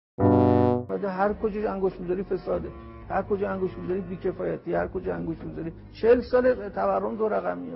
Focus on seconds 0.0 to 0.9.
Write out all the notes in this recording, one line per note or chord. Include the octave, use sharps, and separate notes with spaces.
G2 B2